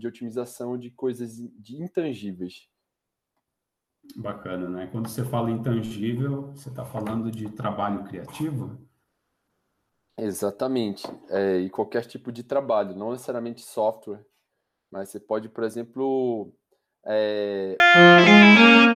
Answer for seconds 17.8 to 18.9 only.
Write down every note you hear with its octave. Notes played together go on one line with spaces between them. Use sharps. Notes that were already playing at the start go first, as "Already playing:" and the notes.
Already playing: F4
F3
E4
G#3 F4
E4
A#3 C#4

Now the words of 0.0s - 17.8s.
de otimização de coisas de intangíveis. Bacana, né? Quando você fala intangível, você está falando de trabalho criativo? Exatamente. É, e qualquer tipo de trabalho, não necessariamente software, mas você pode, por exemplo, é,